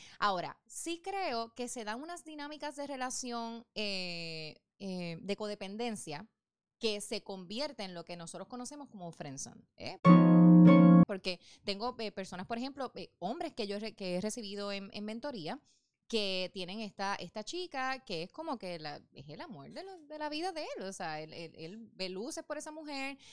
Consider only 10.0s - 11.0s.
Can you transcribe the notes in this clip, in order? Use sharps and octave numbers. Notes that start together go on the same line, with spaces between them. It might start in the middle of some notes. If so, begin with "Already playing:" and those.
F3 G#3 B3 D#4 C#5 C#6
F3 A#3 C#4 C#5 C#6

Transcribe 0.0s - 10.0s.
Ahora, sí creo que se dan unas dinámicas de relación eh, eh, de codependencia que se convierten en lo que nosotros conocemos como friendzone, ¿eh?